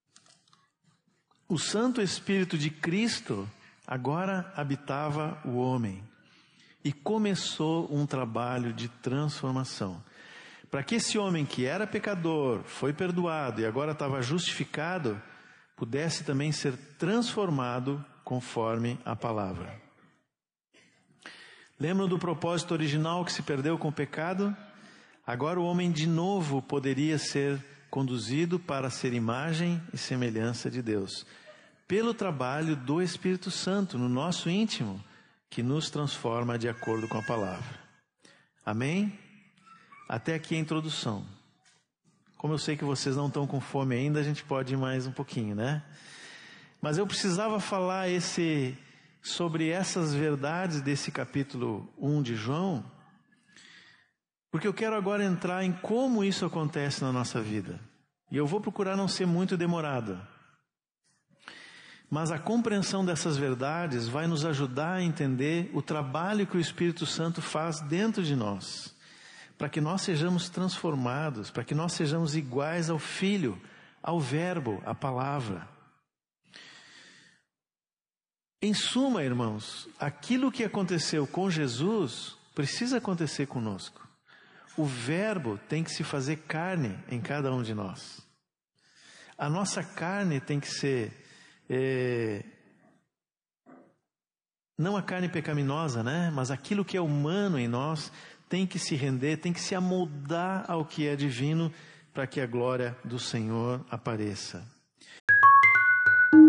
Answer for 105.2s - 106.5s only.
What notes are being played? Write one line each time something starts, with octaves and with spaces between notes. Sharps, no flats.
G#6
C#6
C7
F#6
F#6
D#4